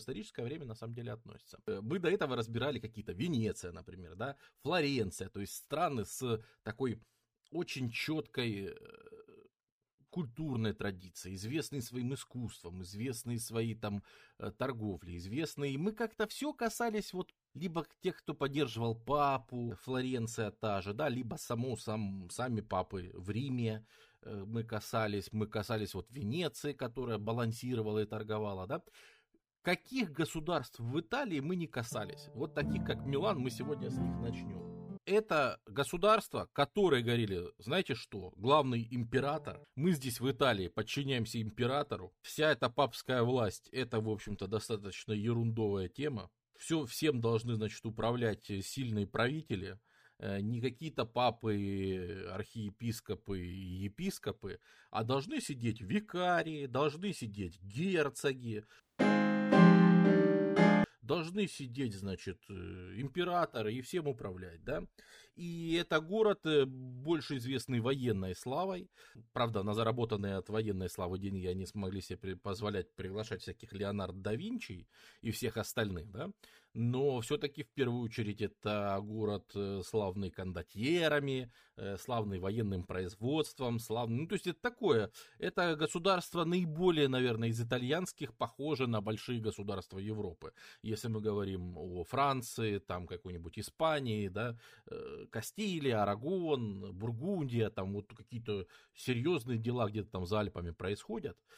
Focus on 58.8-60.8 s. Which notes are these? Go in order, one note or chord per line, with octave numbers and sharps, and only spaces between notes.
D#3 G#3 C4 F4 G#4
D#3 F3 G#3 C4 G4 C5
D#3 G3 D4
F3 G#3 D4 F4 G#4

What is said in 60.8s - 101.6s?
должны сидеть, значит, э, императоры и всем управлять, да. И это город, э, больше известный военной славой. Правда, на заработанные от военной славы деньги они смогли себе позволять приглашать всяких Леонардо да Винчи и всех остальных, да. Но все-таки в первую очередь это город славный кондотьерами, славный военным производством, славный, ну, то есть это такое, это государство наиболее, наверное, из итальянских похоже на большие государства Европы. Если мы говорим о Франции, там какой-нибудь Испании, да, э, Кастилия, Арагон, Бургундия, там вот какие-то серьезные дела где-то там за Альпами происходят.